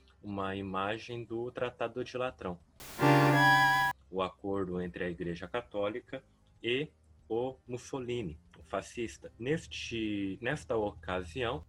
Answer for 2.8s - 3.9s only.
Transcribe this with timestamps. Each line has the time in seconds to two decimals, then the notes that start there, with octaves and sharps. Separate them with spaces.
2.98 C#3 D4 F4 G4 A#4
3.34 G5 B5 G#6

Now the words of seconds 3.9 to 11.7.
o acordo entre a Igreja Católica e o Mussolini, o fascista. Neste, nesta ocasião,